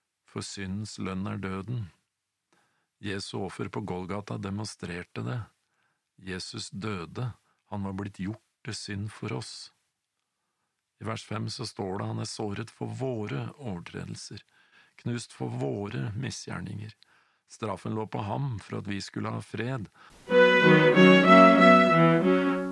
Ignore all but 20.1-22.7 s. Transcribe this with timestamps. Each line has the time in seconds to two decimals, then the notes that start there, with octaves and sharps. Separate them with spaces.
20.29 F#3 B3 B4
20.62 D#3 F#3 B3
20.94 D#3 F#3 C#4 C#5
21.26 F#3 A#3 C#4 E5
21.59 F#3 B3 E5
21.91 E3 B3
22.23 F#3 C#4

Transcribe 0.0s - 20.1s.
for syndens lønn er døden. Jesu offer på Golgata demonstrerte det. Jesus døde, han var blitt gjort til synd for oss. I vers fem så står det han er såret for våre overtredelser knust for våre misgjerninger. Straffen lå på ham for at vi skulle ha fred,